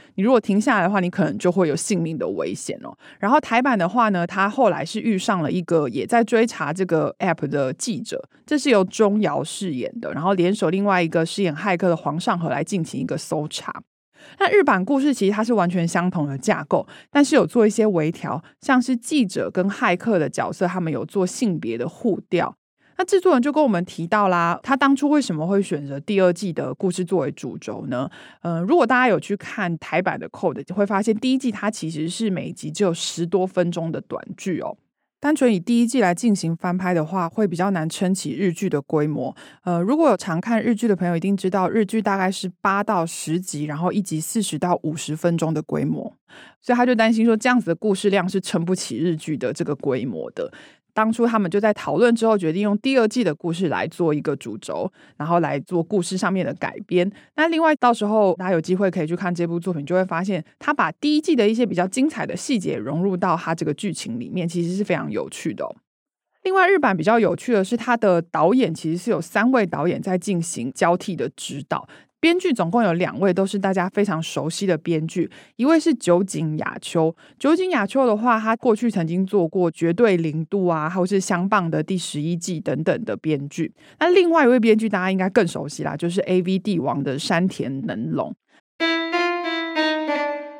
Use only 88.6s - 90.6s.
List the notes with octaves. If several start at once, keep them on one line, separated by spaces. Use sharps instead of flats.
E4
F4
E4
D#4
D4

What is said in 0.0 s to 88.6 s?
你如果停下来的话，你可能就会有性命的危险哦。然后台版的话呢，他后来是遇上了一个也在追查这个 app 的记者，这是由钟瑶饰演的，然后联手另外一个饰演骇客的黄尚和来进行一个搜查。那日版故事其实它是完全相同的架构，但是有做一些微调，像是记者跟骇客的角色，他们有做性别的互调。那制作人就跟我们提到啦，他当初为什么会选择第二季的故事作为主轴呢？嗯、如果大家有去看台版的 Code，就会发现第一季它其实是每集只有十多分钟的短剧哦。单纯以第一季来进行翻拍的话，会比较难撑起日剧的规模。呃，如果有常看日剧的朋友，一定知道日剧大概是八到十集，然后一集四十到五十分钟的规模，所以他就担心说，这样子的故事量是撑不起日剧的这个规模的。当初他们就在讨论之后，决定用第二季的故事来做一个主轴，然后来做故事上面的改编。那另外，到时候大家有机会可以去看这部作品，就会发现他把第一季的一些比较精彩的细节融入到他这个剧情里面，其实是非常有趣的。另外，日版比较有趣的是，他的导演其实是有三位导演在进行交替的指导。编剧总共有两位，都是大家非常熟悉的编剧。一位是酒井雅秋，酒井雅秋的话，他过去曾经做过《绝对零度》啊，或是《相棒》的第十一季等等的编剧。那另外一位编剧，大家应该更熟悉啦，就是 AV 帝王的山田能隆。